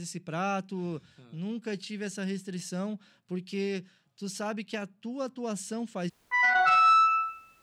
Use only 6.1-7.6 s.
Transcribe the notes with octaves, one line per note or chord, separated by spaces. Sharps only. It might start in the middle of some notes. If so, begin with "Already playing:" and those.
B5
F#5
F#5
E6